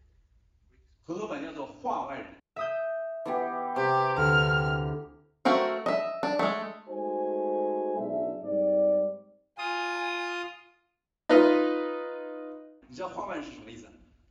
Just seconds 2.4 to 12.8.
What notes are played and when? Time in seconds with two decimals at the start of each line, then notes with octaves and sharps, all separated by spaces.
2.56 E5 D#6 G6
3.25 E3 B3 G4
3.76 C3 G4
4.17 D2 F6
5.45 A3 C4 F#4 A#4 F5
5.86 D#5 E5
6.23 D4
6.39 G#3 A3
6.88 G#3 A3 D#4 F#4 C5 G#5
7.97 B1 C#3 D4 E4 G#4 E5
8.42 G#2 G3 C4 D5
9.58 F4 G#5 D#6
11.29 D#4 F4 B4 D#5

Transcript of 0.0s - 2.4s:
和合本叫做化外人。